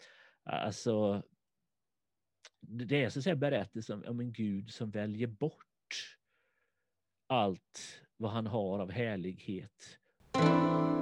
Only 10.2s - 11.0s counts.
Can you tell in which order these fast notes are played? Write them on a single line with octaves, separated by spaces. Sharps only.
C4 E3 D4 E4